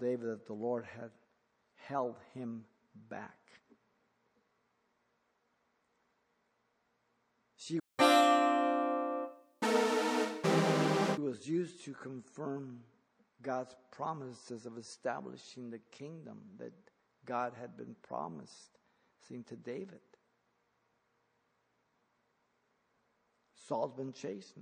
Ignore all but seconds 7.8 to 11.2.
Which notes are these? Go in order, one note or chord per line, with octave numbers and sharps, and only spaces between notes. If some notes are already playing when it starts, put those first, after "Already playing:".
C4 D4 F4
A3 B3 D#4 A4 A#4
D#3 E3 G3 G#3 C4 G4